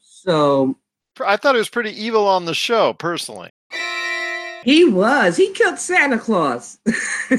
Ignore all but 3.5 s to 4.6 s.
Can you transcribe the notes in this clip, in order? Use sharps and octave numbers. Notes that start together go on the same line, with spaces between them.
F4 E5 A#6 B6 D7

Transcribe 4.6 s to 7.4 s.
He was. He killed Santa Claus.